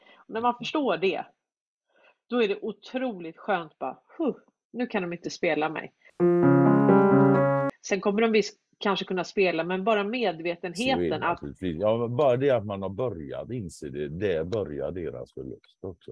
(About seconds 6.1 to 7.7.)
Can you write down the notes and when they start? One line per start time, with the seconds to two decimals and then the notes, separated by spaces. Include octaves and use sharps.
6.20 F3
6.43 C#3
6.66 G#3
6.89 G3
7.11 C#3
7.34 C#4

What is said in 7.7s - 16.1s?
Sen kommer de visst kanske kunna spela, men bara medvetenheten att. Ja, bara det att man har börjat inse det, det börjar deras förlust också.